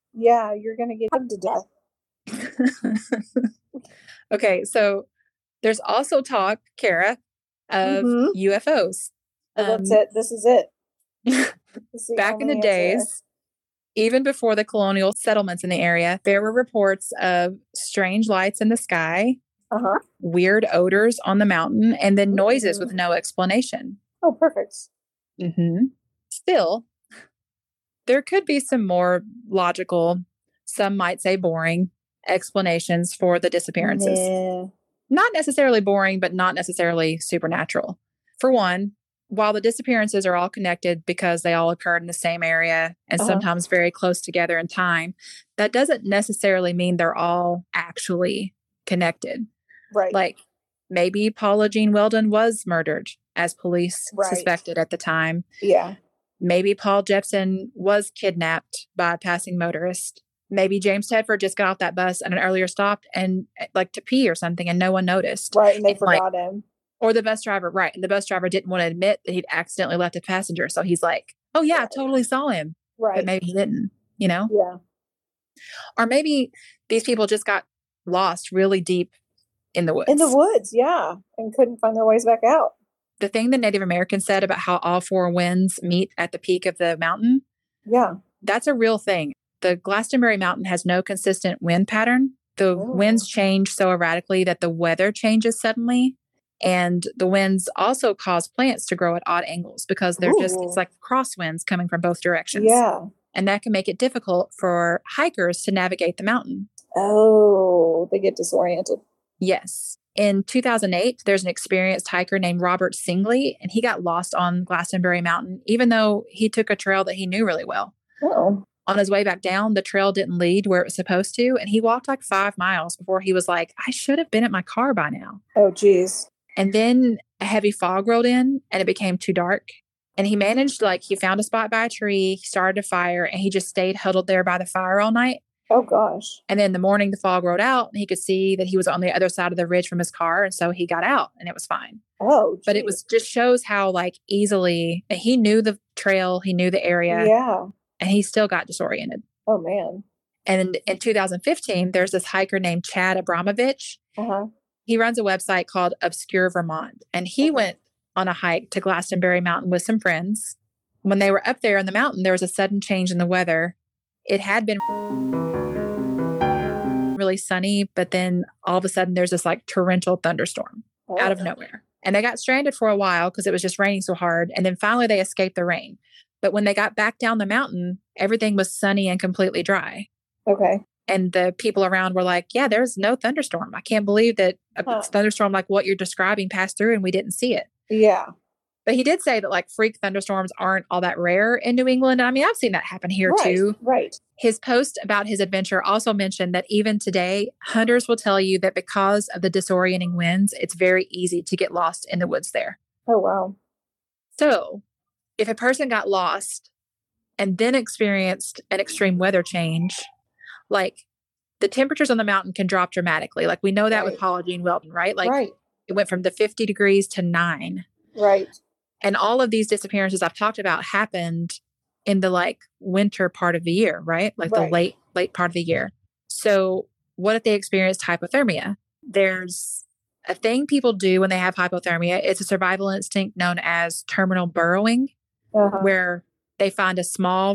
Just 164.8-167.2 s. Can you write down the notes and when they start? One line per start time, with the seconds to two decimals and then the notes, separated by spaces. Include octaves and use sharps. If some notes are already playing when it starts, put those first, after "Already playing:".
Already playing: A#5
164.89 G#3
165.10 C3
165.33 E3
165.54 D2
165.75 G#3
165.97 C3
166.18 E3
166.41 D2 G5
166.62 G#3
166.84 C3